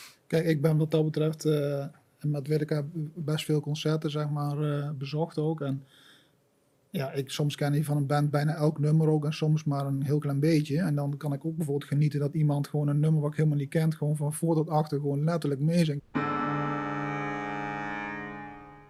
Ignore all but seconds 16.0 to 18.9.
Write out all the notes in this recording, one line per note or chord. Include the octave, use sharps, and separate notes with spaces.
G#2 D3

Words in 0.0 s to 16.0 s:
Kijk, ik ben wat dat betreft eh, met Willeke best veel concerten zeg maar, eh, bezocht ook. En ja, ik, soms ken je van een band bijna elk nummer ook en soms maar een heel klein beetje. En dan kan ik ook bijvoorbeeld genieten dat iemand gewoon een nummer wat ik helemaal niet kent, gewoon van voor tot achter gewoon letterlijk meezingt.